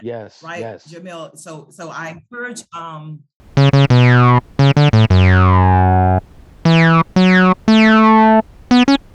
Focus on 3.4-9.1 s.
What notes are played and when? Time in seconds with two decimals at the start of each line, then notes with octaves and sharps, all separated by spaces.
3.57 C#3
3.73 C#3
3.90 B2
4.59 C#3
4.77 D3
4.93 A2
5.10 F#2
6.65 E3
7.16 F#3
7.68 A3
8.71 B3
8.88 C#4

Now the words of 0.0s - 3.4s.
Yes. Right, yes. Jamil. So, so I encourage, um,